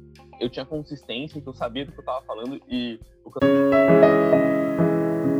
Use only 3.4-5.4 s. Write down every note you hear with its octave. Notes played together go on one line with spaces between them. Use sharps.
C#3 C#5
E5
E3 G#3
D#5
C#3 D#5
E3 G#3
C#3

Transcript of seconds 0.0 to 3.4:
eu tinha consistência, que eu sabia do que eu estava falando e o que eu